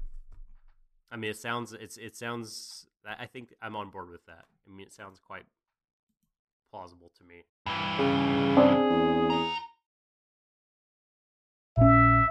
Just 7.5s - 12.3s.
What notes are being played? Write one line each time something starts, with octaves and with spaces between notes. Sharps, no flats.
G2 E3
C#3 G#4
C4 D4 G#4
E2
E4 A#5
A#1 C#4 E5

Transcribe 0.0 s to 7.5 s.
I mean, it sounds it's it sounds. I think I'm on board with that. I mean, it sounds quite plausible to me.